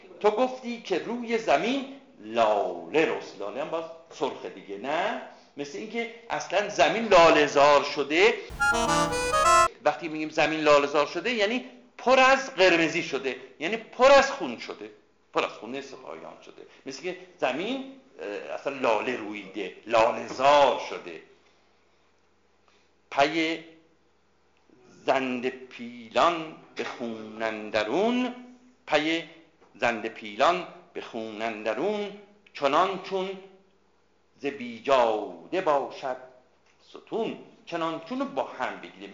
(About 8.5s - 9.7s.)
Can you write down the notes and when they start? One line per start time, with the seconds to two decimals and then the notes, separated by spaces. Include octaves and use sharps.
8.61 G#5 F6
8.73 A#3 E4
8.87 E3 D4
9.11 B4
9.33 C#5 D#5
9.45 F4 E5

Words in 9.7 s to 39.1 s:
وقتی میگیم زمین لالهزار شده یعنی پر از قرمزی شده. یعنی پر از خون شده. پر از خون سپاهیان شده. مثل که زمین اصلا لاله رویده. لالهزار شده. پی زند پیلان به خونندرون پی زند پیلان به خونندرون چنان چون ز بیجاده باشد ستون چنان چون با هم بگیریم.